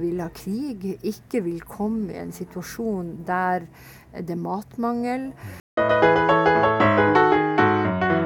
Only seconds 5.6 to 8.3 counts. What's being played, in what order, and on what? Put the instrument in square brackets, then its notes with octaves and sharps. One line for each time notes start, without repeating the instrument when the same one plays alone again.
[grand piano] A2 B4 D#5
B4 D#5
E3 G#4 B4
G#4 B4
E3 A4 C#5
G#4 B4
A2
A4 C#5
G#2 C#5 E5
G#4 B4
D#3
F#4 A4
D#3 G#4
G#2 F#4 A4
F#2
F#4
E3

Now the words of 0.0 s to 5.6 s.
vil ha krig, ikke vil komme i en situasjon der det er matmangel.